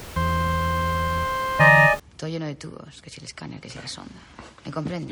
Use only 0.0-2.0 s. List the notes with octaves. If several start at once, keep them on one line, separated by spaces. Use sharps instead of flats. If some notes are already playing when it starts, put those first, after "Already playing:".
E2 C5
D3 E3 D5 D#5 G#5 A#5